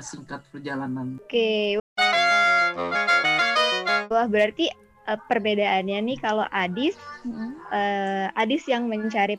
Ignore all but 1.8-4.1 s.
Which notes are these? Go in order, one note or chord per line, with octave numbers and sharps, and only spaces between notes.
G#3 D#5 F#5
F#2 C#5 F5
G#3
F#2
F3
F2
G#3 C#5 F5
F2 C#5 F5
D#3 D#5 F#5
A#3 C#5 F5
A#3 B4 D#5
F#3
G#3 C#5 F5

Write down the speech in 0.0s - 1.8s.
singkat perjalanan. Oke,